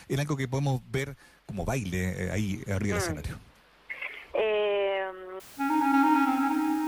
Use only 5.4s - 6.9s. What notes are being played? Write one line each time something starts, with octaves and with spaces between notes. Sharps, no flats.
C#4
D#4
C#4
C#4
D#4
C#4
C4
C#4
D#4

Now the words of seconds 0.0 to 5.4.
En algo que podemos ver como baile eh, ahí arriba del Mm. escenario. Eh,